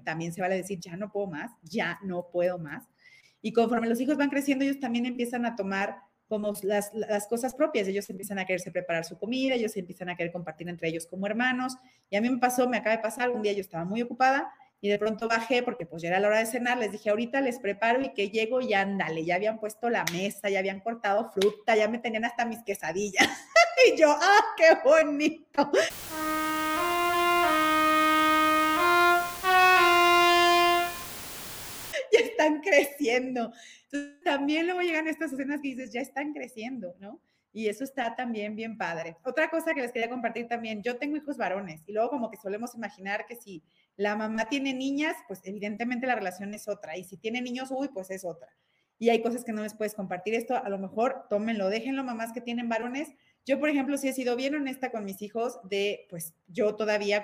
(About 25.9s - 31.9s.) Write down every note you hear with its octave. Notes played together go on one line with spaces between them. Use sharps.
D#4
F4
F4
D#4
F4
F#4
F4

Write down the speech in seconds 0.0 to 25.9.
También se vale decir, ya no puedo más, ya no puedo más. Y conforme los hijos van creciendo, ellos también empiezan a tomar como las, las, cosas propias. Ellos empiezan a quererse preparar su comida, ellos empiezan a querer compartir entre ellos como hermanos. Y a mí me pasó, me acaba de pasar, un día yo estaba muy ocupada y de pronto bajé porque pues ya era la hora de cenar, les dije, ahorita les preparo y que llego y ándale, ya habían puesto la mesa, ya habían cortado fruta, ya me tenían hasta mis quesadillas. y yo, ¡ah, qué bonito!